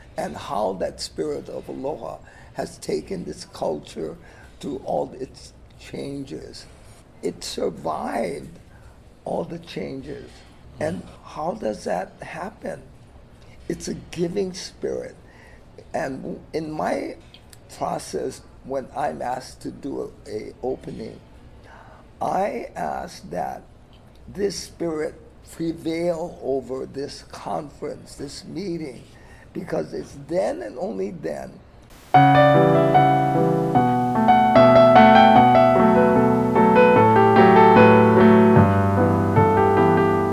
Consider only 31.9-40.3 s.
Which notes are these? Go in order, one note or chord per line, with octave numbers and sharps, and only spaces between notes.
C#3 F#5
D5
E3 G3
E5
C#3 F#5
E3 G3
B2 F#5
A3
F#5
B2 E5
E5
A3 F#5
G5
B2 F#5
E5
F#3 A3
B4
B2 A4
F#3 A3 A4
B4
A2 A4
G4
F#3 A3 G4
A4
A2 B4
F#3 A3
G2
E3 B3
G2 A4
G4
E3 B3 G4
G4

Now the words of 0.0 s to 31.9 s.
and how that spirit of aloha has taken this culture to all its changes. It survived all the changes. And how does that happen? It's a giving spirit. And in my process, when I'm asked to do a, a opening, I ask that this spirit prevail over this conference, this meeting, because it's then and only then